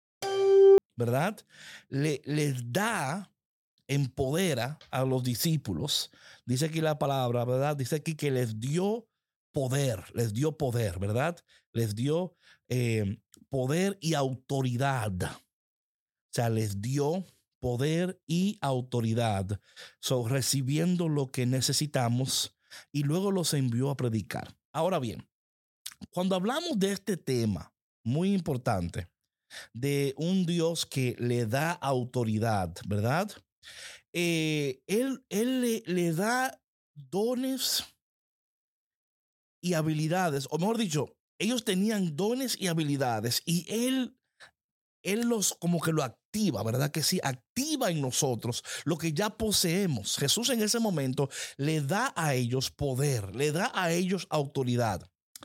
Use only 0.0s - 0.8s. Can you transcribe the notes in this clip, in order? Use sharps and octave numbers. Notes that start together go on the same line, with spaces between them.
G4